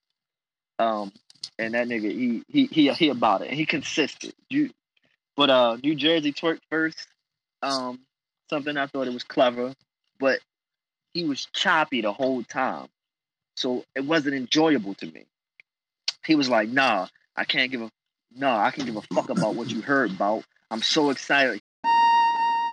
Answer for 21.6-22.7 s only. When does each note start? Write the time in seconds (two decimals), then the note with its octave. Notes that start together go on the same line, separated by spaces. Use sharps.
21.85 A#5
22.39 A#5